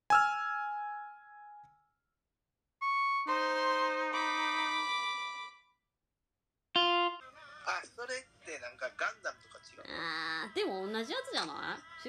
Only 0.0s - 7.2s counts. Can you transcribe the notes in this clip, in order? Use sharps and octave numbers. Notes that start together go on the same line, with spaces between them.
G#5 E6 F6
C#6
D#4 C5 C6
B5 D6
F4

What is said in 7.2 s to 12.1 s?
あそれってなんかガンダムとか違う。あーでも同じやつじゃない？